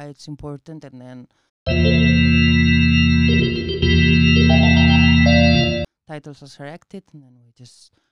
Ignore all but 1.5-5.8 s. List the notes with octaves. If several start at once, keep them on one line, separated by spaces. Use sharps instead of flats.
E2 C3 E3 A#3 F4 C5 E5
A4 C5
G4 A#4
G4
F4
G4
E2 C3 E3 A#3 F4 G4
G4 A#4
E5 G5
F5 A5
G5 A#5
G5 A#5
D5 F5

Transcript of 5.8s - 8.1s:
titles are selected, and then we just